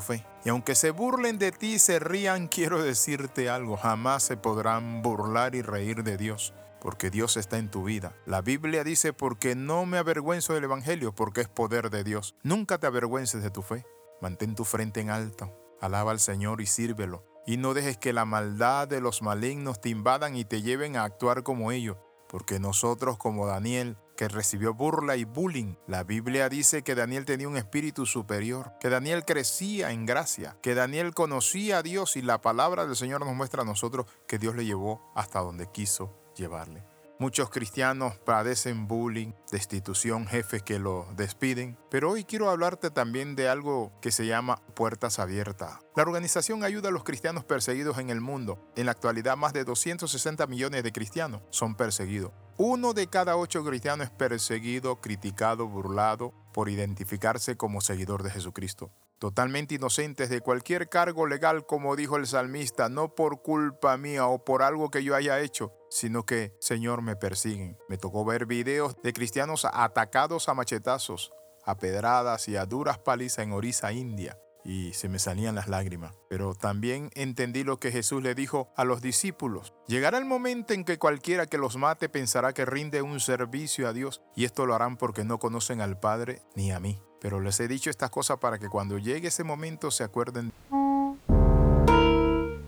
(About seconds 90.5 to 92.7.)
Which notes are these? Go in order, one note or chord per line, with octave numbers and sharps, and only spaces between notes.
C#4
F1 D2 C3
E4 A#4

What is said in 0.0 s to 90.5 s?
fe. Y aunque se burlen de ti y se rían, quiero decirte algo, jamás se podrán burlar y reír de Dios porque Dios está en tu vida. La Biblia dice, porque no me avergüenzo del Evangelio, porque es poder de Dios. Nunca te avergüences de tu fe. Mantén tu frente en alto. Alaba al Señor y sírvelo. Y no dejes que la maldad de los malignos te invadan y te lleven a actuar como ellos. Porque nosotros, como Daniel, que recibió burla y bullying. La Biblia dice que Daniel tenía un espíritu superior, que Daniel crecía en gracia, que Daniel conocía a Dios y la palabra del Señor nos muestra a nosotros que Dios le llevó hasta donde quiso llevarle. Muchos cristianos padecen bullying, destitución, jefes que lo despiden, pero hoy quiero hablarte también de algo que se llama Puertas Abiertas. La organización ayuda a los cristianos perseguidos en el mundo. En la actualidad más de 260 millones de cristianos son perseguidos. Uno de cada ocho cristianos es perseguido, criticado, burlado por identificarse como seguidor de Jesucristo totalmente inocentes de cualquier cargo legal, como dijo el salmista, no por culpa mía o por algo que yo haya hecho, sino que, Señor, me persiguen. Me tocó ver videos de cristianos atacados a machetazos, a pedradas y a duras palizas en Orissa, India y se me salían las lágrimas. Pero también entendí lo que Jesús le dijo a los discípulos. Llegará el momento en que cualquiera que los mate pensará que rinde un servicio a Dios y esto lo harán porque no conocen al Padre ni a mí. Pero les he dicho estas cosas para que cuando llegue ese momento se acuerden